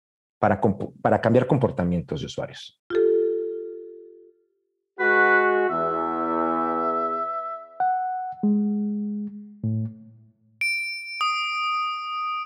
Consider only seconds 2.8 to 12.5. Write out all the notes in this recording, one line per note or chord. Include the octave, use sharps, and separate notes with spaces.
F4 G4 A4
G#3 F#4 B4
E2 E5
F#5
G#3
A2
D7
D#6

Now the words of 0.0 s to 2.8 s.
para, para cambiar comportamientos de usuarios.